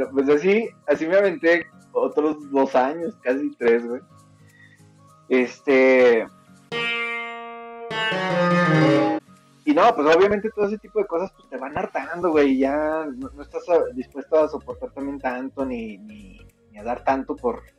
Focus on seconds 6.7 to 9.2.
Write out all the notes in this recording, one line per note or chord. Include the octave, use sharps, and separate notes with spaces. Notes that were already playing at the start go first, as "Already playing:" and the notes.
A#3
A3
F#3
F3
F3
D#3
C3
C#3
A#2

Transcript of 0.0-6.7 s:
pues así, así me aventé otros dos años, casi tres, güey. Este.